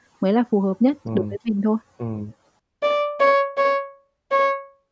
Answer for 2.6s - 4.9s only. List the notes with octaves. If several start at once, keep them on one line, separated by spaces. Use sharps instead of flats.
D5
C#5
C#5
C#5